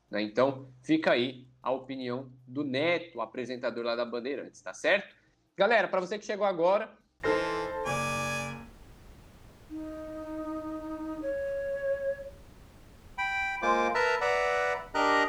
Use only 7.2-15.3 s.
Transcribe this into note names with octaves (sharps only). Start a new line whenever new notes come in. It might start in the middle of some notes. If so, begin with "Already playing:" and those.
E3 D#4 A4 C5 F6 A#6 C7
F#1 D5 G#5
D#4
C#5
G5 B5
G#3 A#3 F4 C5 D6
A#4 B4 E5 A5 A#5
B4 D5 E5 F#5 A#5
D4 G4 A#4 D#5 A#5 F#6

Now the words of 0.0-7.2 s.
Né? Então, fica aí a opinião do Neto, apresentador lá da Bandeirantes, tá certo? Galera, para você que chegou agora,